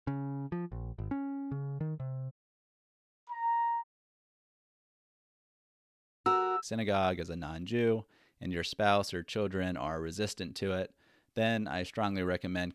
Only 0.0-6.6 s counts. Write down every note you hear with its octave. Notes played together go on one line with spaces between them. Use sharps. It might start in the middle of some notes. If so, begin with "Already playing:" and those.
C#3
F3
A#1
G#1
C#4
C#3
D#3
C3
A#5
F#4 A#4 E6